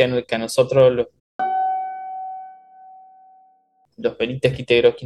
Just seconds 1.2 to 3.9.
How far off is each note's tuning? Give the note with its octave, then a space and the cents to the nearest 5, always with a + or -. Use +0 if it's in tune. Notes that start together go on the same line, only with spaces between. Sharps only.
F#5 +35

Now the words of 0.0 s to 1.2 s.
a, que a nosotros los,